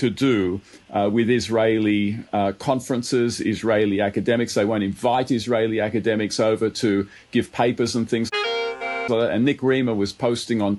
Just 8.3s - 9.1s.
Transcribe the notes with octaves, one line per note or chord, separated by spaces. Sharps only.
G#4
C3 A#3 A#4
A#3 C4 A#4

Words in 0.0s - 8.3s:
to do uh, with Israeli uh, conferences, Israeli academics. They won't invite Israeli academics over to give papers and things